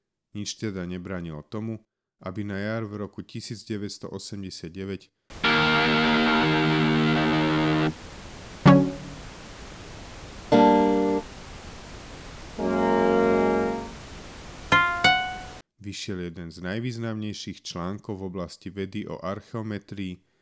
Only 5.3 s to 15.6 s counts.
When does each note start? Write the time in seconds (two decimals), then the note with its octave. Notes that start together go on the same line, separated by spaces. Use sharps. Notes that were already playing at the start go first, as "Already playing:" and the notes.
5.44 D#2 A#3
8.66 D3 F#3 C#4
10.52 G3 A#3 D4
12.58 F#2 G#3 A#3
14.72 F4
15.04 F#5